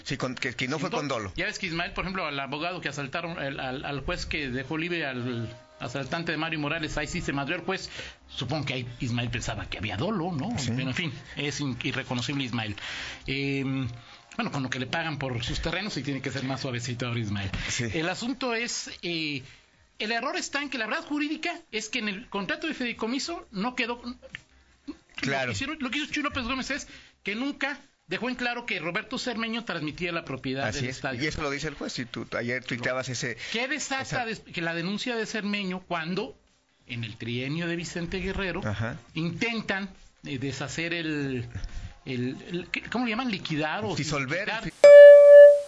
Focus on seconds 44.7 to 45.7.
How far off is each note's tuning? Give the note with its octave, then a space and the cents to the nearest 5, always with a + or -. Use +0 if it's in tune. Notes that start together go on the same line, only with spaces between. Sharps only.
D5 -30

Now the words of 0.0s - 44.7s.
Sí, con- que, que no fue con dolo. Ya ves que Ismael, por ejemplo, al abogado que asaltaron, el- al, al juez que dejó libre al asaltante de Mario Morales, ahí sí se madrió el juez. Supongo que ahí Ismael pensaba que había dolo, ¿no? Sí. Pero en fin, es irreconocible Ismael. Eh, bueno, con lo que le pagan por sus terrenos y tiene que ser más suavecito ahora Ismael. Sí. El asunto es, eh, el error está en que la verdad jurídica es que en el contrato de fideicomiso no quedó... Claro. Lo que, hicieron- lo que hizo Chuy López Gómez es que nunca dejó en claro que Roberto Cermeño transmitía la propiedad Así del es. estadio. Y eso lo dice el juez. Y tú ayer tuiteabas ese. ¿Qué desata Esa- des- que la denuncia de Cermeño cuando, en el trienio de Vicente Guerrero, Ajá. intentan eh, deshacer el, el- el- ¿qué- ¿Cómo le llaman? Liquidar o Disolver, quitar, sí.